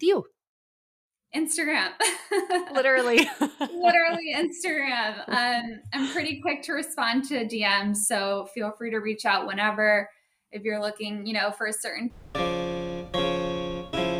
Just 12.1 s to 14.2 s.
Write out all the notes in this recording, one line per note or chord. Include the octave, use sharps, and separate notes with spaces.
C#3 F3 D5
C#3 F3 C#5
C#3 F3 E4